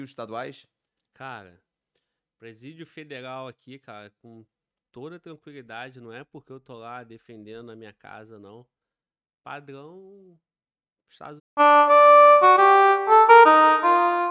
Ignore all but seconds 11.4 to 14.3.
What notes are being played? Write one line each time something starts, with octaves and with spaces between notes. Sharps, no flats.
D4
D5
F#4
G4
A4
A#4
D#4
F4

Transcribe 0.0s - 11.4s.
os estaduais? Cara, presídio federal aqui, cara, com toda tranquilidade, não é porque eu tô lá defendendo a minha casa, não. Padrão Estados